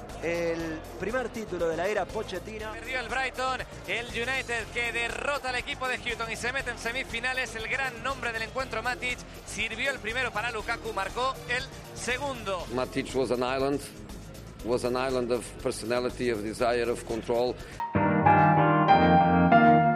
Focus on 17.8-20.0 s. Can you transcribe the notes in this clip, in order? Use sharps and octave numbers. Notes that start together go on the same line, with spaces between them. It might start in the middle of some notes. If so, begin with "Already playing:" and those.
Already playing: A#5
G2 D#3 G3 A#3 D4
D#3 G3 D4 F4 G#5
D#3 G3 D4 F4
F2 D#3 A#3 G5
F2 D#3 A#3
D#3 A#3 F4 F5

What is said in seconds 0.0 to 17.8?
el primer título de la era Pochettino. Perdió el Brighton, el United que derrota al equipo de Houston y se mete en semifinales. El gran nombre del encuentro Matic sirvió el primero para Lukaku, marcó el segundo. Matic was an island, was an island of personality, of desire, of control,